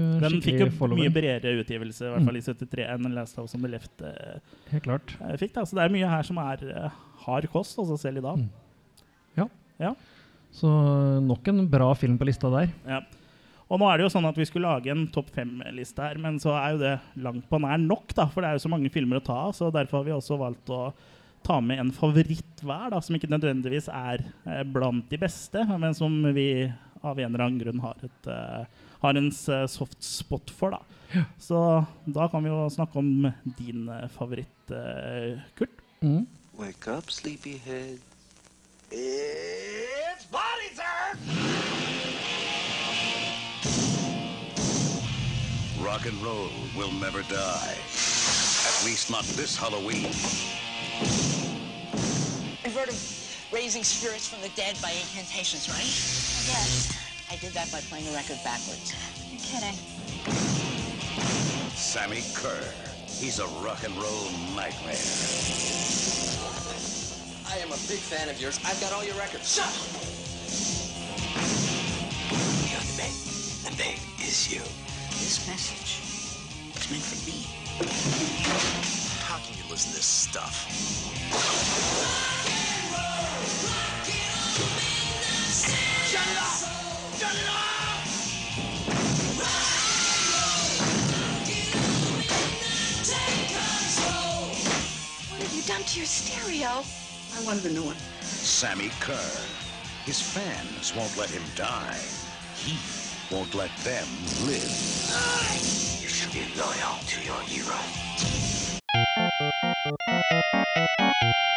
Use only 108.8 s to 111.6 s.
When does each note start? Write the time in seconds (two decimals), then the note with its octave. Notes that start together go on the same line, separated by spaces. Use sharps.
108.89 G#5
108.94 A#2 F5 G5
109.17 F3 A3
109.40 D3
109.63 F3 A#3
109.85 D3
110.00 F5
110.07 F3 A#3 E5 F#5
110.31 E3 D#5 F5
110.53 G3 A#3 C#4
110.76 E3 E5 F#5
110.98 G3 A#3 C#4 F#5 G#5
111.21 A#2 F5 G5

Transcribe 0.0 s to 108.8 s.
Den fikk jo jo mye bredere utgivelse, i hvert fall i 73, enn Last House on the Left Helt klart. fikk. da. Så det er mye her som er hard kost, altså selv i dag. Mm. Ja. Ja. Så nok en bra film på lista der. Ja. Og nå er det jo sånn at vi skulle lage en topp fem-liste her, men så er jo det langt på nær nok, da, for det er jo så mange filmer å ta av. Så derfor har vi også valgt å ta med en favoritt hver, da, som ikke nødvendigvis er eh, blant de beste, men som vi av en eller annen grunn har, et, eh, har en soft spot for. da. Så da kan vi jo snakke om din eh, favoritt, eh, Kurt. Mm. Wake up, sleepyhead. It's body time! Rock and roll will never die. At least not this Halloween. You've heard of raising spirits from the dead by incantations, right? Yes. I did that by playing the record backwards. You're kidding. Sammy Kerr. He's a rock and roll nightmare. I am a big fan of yours. I've got all your records. Shut up! You're the big. The big is you. This message is meant for me. How can you listen to this stuff? Shut it off! Shut it off! What have you done to your stereo? I wanted a new one. Sammy Kerr. His fans won't let him die. He won't let them live. You should be loyal to your hero.